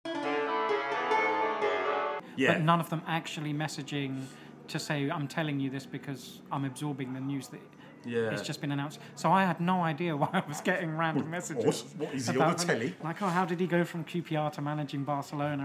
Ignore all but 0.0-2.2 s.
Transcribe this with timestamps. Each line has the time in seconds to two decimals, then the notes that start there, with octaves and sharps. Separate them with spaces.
0.05 E4
0.15 D4
0.23 D3 C#4
0.46 A3 E4 A4 D5
0.69 C#3 G#4
0.91 E3 B3 A4
1.11 G#2 A4
1.39 E3 A3 D4
1.61 F#2 G#4
1.84 D3 F#3 A3 D4